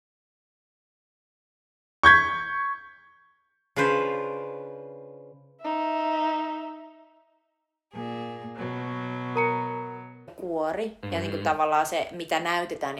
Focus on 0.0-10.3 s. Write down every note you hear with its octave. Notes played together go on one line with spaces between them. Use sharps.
C#6 G6 G#6 B6
C#3 D4 F4 B4 C5
D#4 E5
A#2 G#4
B2 F#3
A#4 A#5 C#7